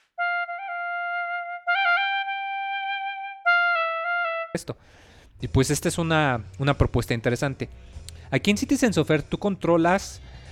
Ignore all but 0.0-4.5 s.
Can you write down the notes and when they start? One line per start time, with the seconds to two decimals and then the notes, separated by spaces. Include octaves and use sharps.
0.18 F5
0.48 F5
0.59 G5
0.68 F5
1.67 F5
1.75 G5
1.85 F5
1.97 G5
2.26 G5
3.45 F5
3.75 E5
4.04 F5
4.25 E5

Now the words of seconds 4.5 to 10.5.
esto? Y pues esta es una, una propuesta interesante. Aquí en Citizens of Earth tú controlas